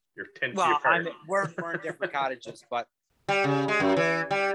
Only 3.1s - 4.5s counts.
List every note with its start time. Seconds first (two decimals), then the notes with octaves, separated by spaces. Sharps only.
3.29 G3
3.44 C#3
3.68 G#3
3.80 F#2
3.97 E3
4.31 G3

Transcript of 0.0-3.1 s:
You're ten feet apart. I'm, we're, we're in different cottages, but